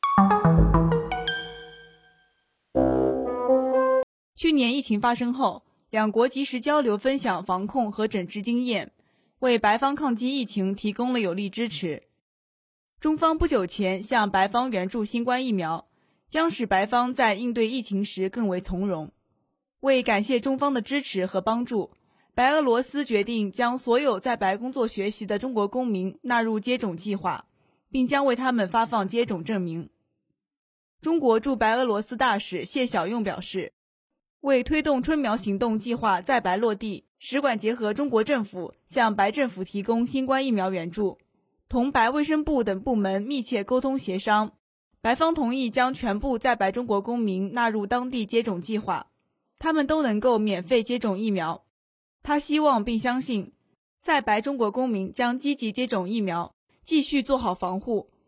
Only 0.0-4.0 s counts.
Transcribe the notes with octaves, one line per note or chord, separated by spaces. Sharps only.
C#6
G3
G#4
E3
G#1
E3
A#4
F#5
G6
C2
B3
C4
C5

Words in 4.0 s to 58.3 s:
去年疫情发生后，两国及时交流分享防控和诊治经验，为白方抗击疫情提供了有力支持。”中方不久前向白方援助新冠疫苗，将使白方在应对疫情时更为从容。为感谢中方的支持和帮助，白俄罗斯决定将所有在白工作学习的中国公民纳入接种计划，并将为他们发放接种证明。中国驻白俄罗斯大使谢晓用表示，为推动春苗行动计划在白落地，使馆结合中国政府，向白政府提供新冠疫苗援助。同白卫生部等部门密切沟通协商，白方同意将全部在白中国公民纳入当地接种计划，他们都能够免费接种疫苗。他希望并相信，在白中国公民将积极接种疫苗，继续做好防护，